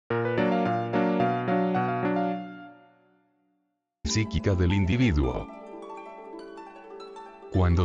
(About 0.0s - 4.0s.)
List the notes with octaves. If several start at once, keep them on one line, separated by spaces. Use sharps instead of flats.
A#2 A#4
B4
F#3 A#3 D4 D5
F5
A#2 F5
F#3 A#3 D4 F5
B2 F5
F#3 D4 F5
B2 F#5
F5
F#3 D4
F5